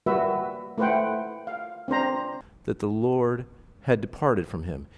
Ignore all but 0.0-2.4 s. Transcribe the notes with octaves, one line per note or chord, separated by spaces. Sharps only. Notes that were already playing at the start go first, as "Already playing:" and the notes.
G3 A#3 F#4 B4 E5
A3 E4 B4 C5 F#5 G5
F5
C4 D4 C5 A#5